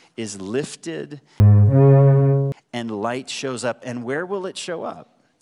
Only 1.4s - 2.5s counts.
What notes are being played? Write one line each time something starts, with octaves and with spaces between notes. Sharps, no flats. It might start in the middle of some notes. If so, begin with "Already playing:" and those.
Already playing: G#2
C#3